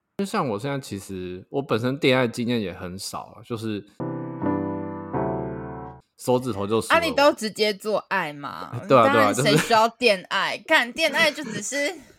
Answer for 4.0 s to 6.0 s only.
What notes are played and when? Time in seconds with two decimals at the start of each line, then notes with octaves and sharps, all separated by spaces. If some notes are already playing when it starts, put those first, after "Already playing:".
Already playing: C3 E3 B3 D4
4.42 G2 E3 B3 D4
5.13 D2 C3 F#3 A3 E4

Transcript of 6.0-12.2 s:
手指头就啊，你都直接做爱嘛？对啊对啊，谁需要恋爱？看恋爱就只是